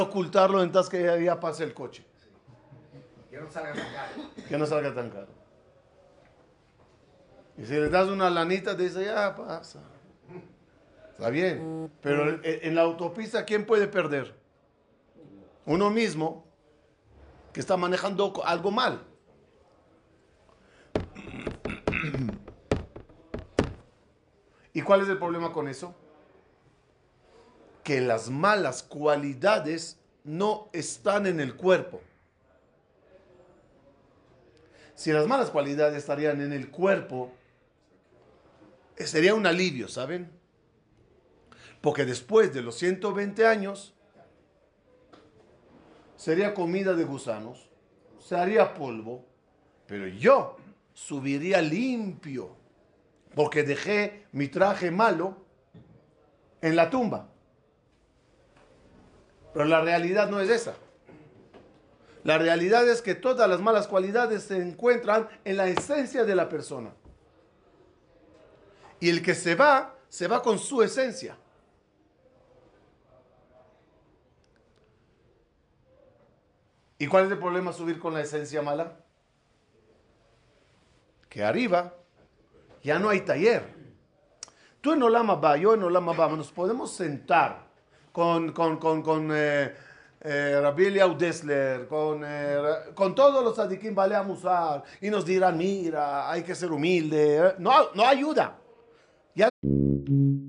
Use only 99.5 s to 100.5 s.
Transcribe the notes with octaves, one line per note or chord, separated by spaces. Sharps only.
C#2
C#3